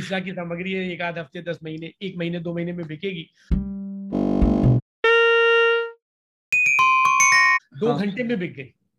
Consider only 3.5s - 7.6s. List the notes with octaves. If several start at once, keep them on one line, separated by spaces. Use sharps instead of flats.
G3
G1
G#3 A3
B2
A#4
D#7
D7
C6
C#6
C#7
A#6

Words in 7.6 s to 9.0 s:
दो हाँ। घंटे में बिक गई।